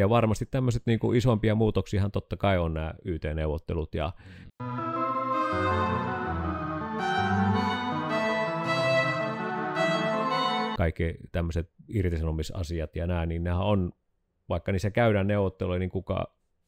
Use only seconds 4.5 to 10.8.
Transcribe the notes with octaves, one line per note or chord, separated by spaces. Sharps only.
B2
E4
C4
C4
D#4 C5
F#2
A3
B2
F#3
E2
D#4
D#3
A3
F#3 G5
G2
A3
B3 F#5
B3
D#3
A3 E5
B4
E3
C3 E5
C3
D#3
A3
F#3
D#3
E3 E5
A3
C4
B4 F#5
A3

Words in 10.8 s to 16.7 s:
kaikki tämmöiset irtisanomisasiat ja nämä, niin nämä on, vaikka niissä käydään neuvotteluja, niin kuka,